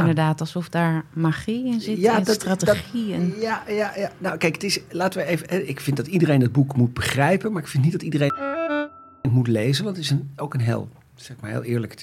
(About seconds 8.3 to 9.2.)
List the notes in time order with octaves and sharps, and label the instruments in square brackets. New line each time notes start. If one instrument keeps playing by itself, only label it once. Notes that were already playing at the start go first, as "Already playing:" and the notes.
Already playing: [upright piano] E6
[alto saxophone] C#4
E4
D4